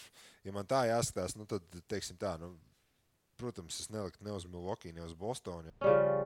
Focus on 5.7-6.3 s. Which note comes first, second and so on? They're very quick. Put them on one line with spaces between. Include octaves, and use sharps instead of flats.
C#4 G3 C#3 F3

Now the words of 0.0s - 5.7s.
ja man tā jāskatās, nu, tad, teiksim tā, nu, protams, es neliktu ne uz Milwaukee, ne uz Bostonu.